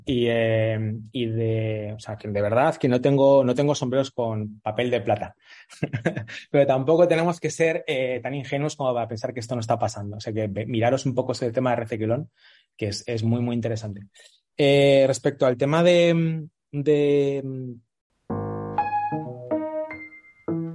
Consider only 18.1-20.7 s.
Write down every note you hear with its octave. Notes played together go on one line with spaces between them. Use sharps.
G#1
G#5
D#3
B2
D#4
C7
E3